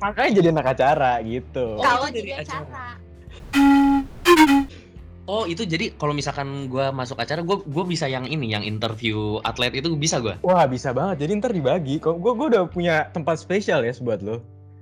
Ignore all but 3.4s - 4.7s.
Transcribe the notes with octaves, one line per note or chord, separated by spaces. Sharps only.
C#4
F4
D#4
C#4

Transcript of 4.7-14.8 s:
Oh itu jadi kalau misalkan gue masuk acara gue gue bisa yang ini yang interview atlet itu bisa gue. Wah bisa banget. Jadi ntar dibagi. Kok gue gue udah punya tempat spesial ya buat lo.